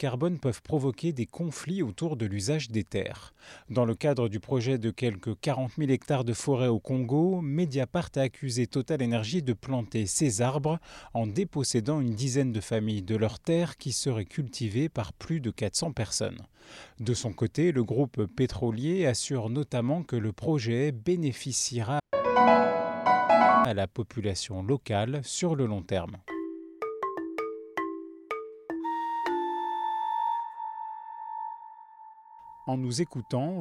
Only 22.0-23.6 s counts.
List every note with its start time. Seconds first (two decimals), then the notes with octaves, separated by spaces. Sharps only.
22.13 C#5
22.24 B4
22.36 F#5 B5
22.47 E5 G#5
23.06 F#5 B5
23.29 E5 G#5
23.41 F#5 B5
23.48 C#6